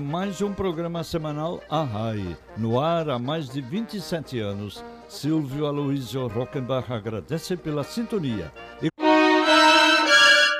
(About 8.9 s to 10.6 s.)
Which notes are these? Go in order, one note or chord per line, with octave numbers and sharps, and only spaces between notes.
D#4 F#4 D#5
D#4 E4 E6 F#6 G6
D5 F6 F#6 G#6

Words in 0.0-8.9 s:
mais um programa semanal Arrai, no ar há mais de 27 anos, Silvio Aloysio Rockenbach agradece pela sintonia e